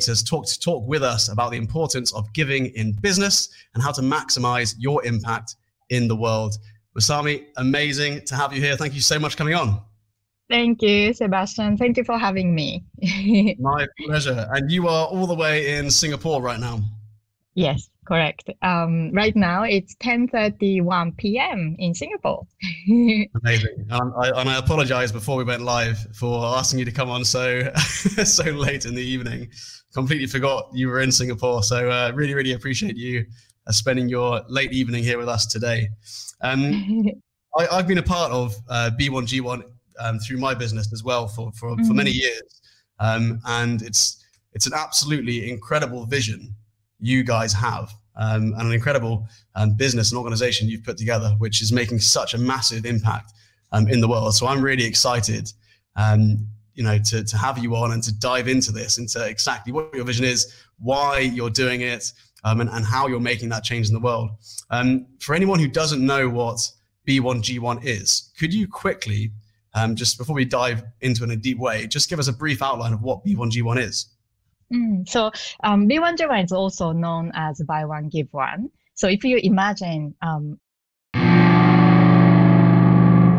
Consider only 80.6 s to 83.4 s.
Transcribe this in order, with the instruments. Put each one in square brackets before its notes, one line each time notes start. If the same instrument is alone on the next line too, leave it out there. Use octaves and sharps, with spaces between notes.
[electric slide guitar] B2 F3